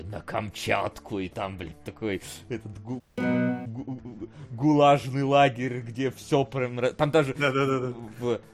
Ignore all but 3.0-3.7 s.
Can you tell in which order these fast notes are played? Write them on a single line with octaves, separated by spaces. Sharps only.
B3 F#3 B2